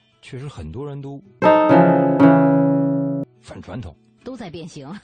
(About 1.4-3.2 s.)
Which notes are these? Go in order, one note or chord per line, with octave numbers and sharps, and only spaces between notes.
D#4 A4 C5
C#3 E3 F3
C#3 E3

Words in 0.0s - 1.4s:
确实很多人都